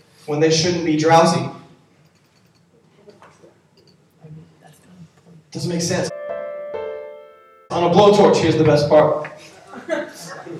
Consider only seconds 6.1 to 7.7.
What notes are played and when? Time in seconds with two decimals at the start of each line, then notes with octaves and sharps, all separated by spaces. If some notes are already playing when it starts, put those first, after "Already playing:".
Already playing: C5 D5 E5
6.29 C5 E5
6.74 A4 C5